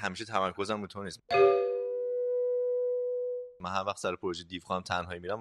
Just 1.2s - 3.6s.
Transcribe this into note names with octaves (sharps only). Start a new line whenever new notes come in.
G4 B4 C#5 F5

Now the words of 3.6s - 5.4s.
من هر وقت سر پروژه دیو خواهم تنهایی میرم.